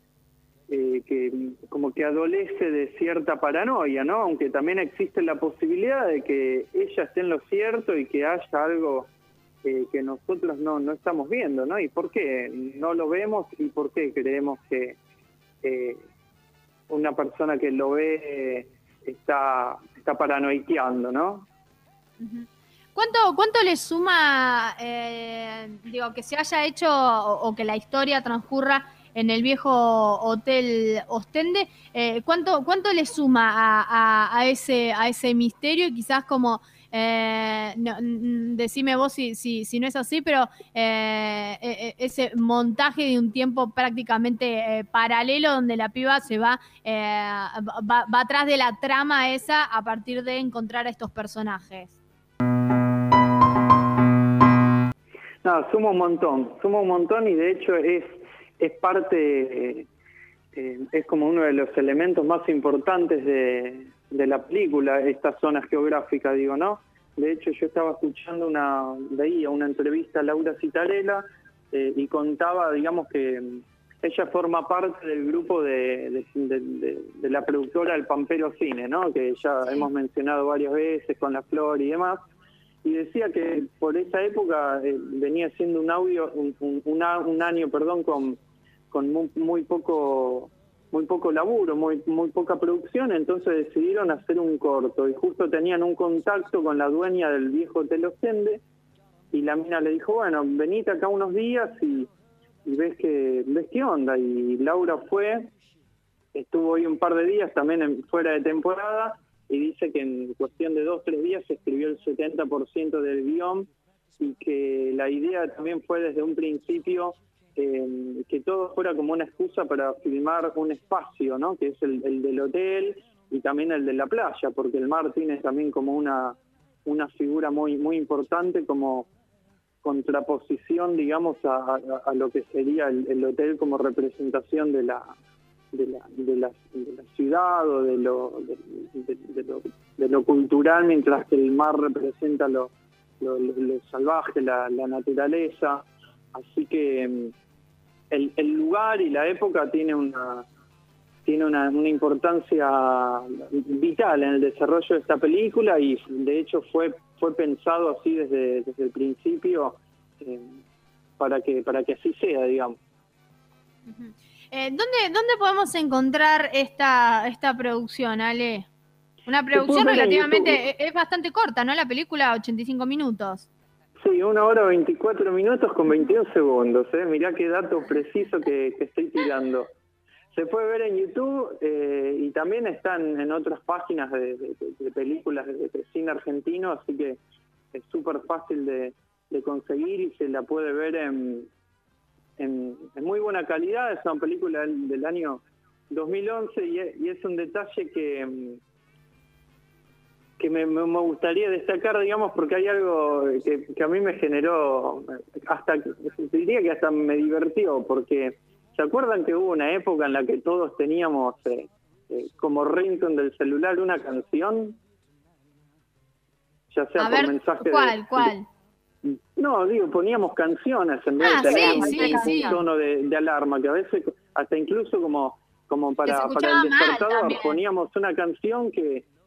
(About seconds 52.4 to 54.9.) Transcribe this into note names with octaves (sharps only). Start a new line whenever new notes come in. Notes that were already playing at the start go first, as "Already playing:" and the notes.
Already playing: B2
B2
B2 B5
C6
B2
C6
B2
B2 C6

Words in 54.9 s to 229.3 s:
No, suma un montón, suma un montón y de hecho es, es parte, es como uno de los elementos más importantes de, de la película, esta zona geográfica, digo, ¿no? De hecho yo estaba escuchando una, veía una entrevista a Laura Citarella eh, y contaba, digamos, que mm, ella forma parte del grupo de, de, de- de- de la productora El Pampero Cine, ¿no? Que ya Sí. hemos mencionado varias veces con La Flor y demás y decía que por esa época eh, venía haciendo un audio un, un, un año perdón con con muy, muy poco muy poco laburo muy muy poca producción entonces decidieron hacer un corto y justo tenían un contacto con la dueña del viejo Hotel y la mina le dijo, bueno, venite acá unos días y, y ves que ves qué onda. Y Laura fue, estuvo hoy un par de días también fuera de temporada y dice que en cuestión de dos, tres días se escribió el 70% del guion y que la idea también fue desde un principio eh, que todo fuera como una excusa para filmar un espacio, ¿no? Que es el, el del hotel y también el de la playa, porque el mar tiene también como una, una figura muy, muy importante como contraposición, digamos, a, lo que sería el, el hotel como representación de la, de la, de la, de la ciudad o de lo, de, lo, de lo cultural, mientras que el mar representa lo, lo, salvaje, la naturaleza. Así que mm, el, el lugar y la época tiene una tiene una, una importancia vital en el desarrollo de esta película y de hecho fue fue pensado así desde, desde el principio eh, para que para que así sea digamos. Eh, ¿dónde, ¿Dónde podemos encontrar esta, esta producción, Ale? Una producción relativamente, es, es bastante corta, ¿no? La película, 85 minutos. Sí, una hora 24 minutos con 21 segundos. ¿eh? Mirá qué dato preciso que, que estoy tirando. Se puede ver en YouTube eh, y también están en otras páginas de, películas de, cine argentino, así que es súper fácil de, conseguir y se la puede ver en, en, muy buena calidad. Es una película del, del año 2011 y es, y es un detalle que... que me, me- gustaría destacar, digamos, porque hay algo que, que a mí me generó, hasta diría que hasta me divirtió, porque ¿se acuerdan que hubo una época en la que todos teníamos eh, eh, como ringtone del celular una canción? Ya sea A por ver, mensaje de- ¿cuál, cuál? no, digo, poníamos canciones en vez Ah, de tener sí, un- sí, un sí. tono de, de alarma, que a veces hasta incluso como, como para, para el despertador poníamos una canción que